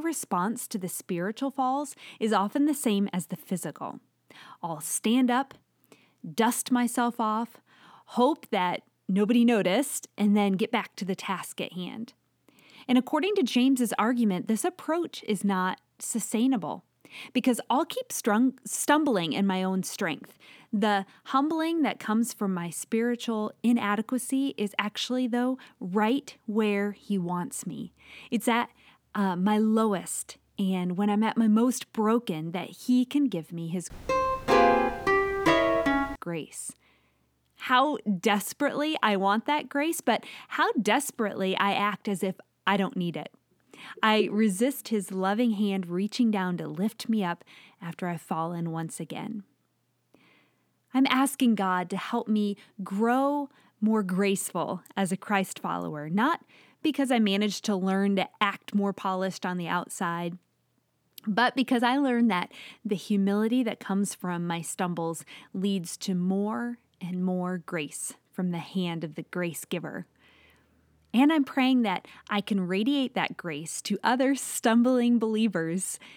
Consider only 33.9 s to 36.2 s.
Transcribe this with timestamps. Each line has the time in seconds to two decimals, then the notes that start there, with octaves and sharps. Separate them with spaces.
34.09 C5
34.48 A#3 C4 F4 G4 G#4 B4
35.07 G4
35.46 E4 A#4 C#5 D#5 E5
35.86 C#4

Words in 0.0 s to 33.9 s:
response to the spiritual falls is often the same as the physical. I'll stand up, dust myself off, hope that nobody noticed, and then get back to the task at hand. And according to James's argument, this approach is not sustainable because I'll keep strung, stumbling in my own strength. The humbling that comes from my spiritual inadequacy is actually, though, right where He wants me. It's at uh, my lowest and when I'm at my most broken that He can give me His